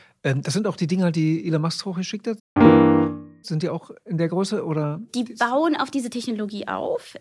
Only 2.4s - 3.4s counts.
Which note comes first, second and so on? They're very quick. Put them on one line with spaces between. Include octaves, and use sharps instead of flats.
G2 A#3 E3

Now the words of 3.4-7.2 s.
Sind die auch in der Größe oder? Die bauen auf diese Technologie auf.